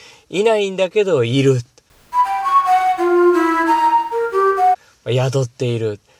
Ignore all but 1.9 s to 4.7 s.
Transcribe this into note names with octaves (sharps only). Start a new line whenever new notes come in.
B5
G5
C#6
F#5
F4
E4
A#5
A#4
G4
F#5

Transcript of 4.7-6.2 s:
宿っている。